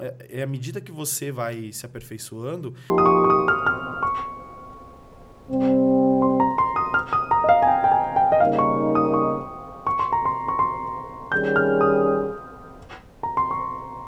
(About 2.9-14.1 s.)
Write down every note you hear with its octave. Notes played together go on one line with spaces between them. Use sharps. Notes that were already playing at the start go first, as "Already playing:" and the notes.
Already playing: F3 A#3 D#4 G4 C6
D#6
C#6
C#6
D#6
F6
F6
C#6
C3 G3 C4
C6
A#5
C6
D#6
F6
D#6
A#5
D#5
F5
G#5
G5
G5
G#5
G5
D#5
C#3 G3 A#3 D#4 A#4 F5
C#6
D#6
C#6
C#6
C6
A#5
C6
C#6
C6
D#3 G3 C#4 G#4 G6
F6
D#6
A#5
C6
C#6